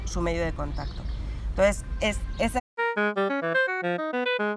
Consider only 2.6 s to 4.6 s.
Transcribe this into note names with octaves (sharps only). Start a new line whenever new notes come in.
A#4
G#3
G3
C#4
E3
C5
F#4
F3
D#4
B3
B4
G#3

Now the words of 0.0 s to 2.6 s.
su medio de contacto. Entonces, es, esta